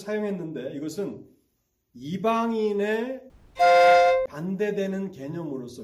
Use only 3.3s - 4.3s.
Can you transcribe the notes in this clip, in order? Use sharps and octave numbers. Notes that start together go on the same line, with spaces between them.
C5 F5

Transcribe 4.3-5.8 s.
반대되는 개념으로서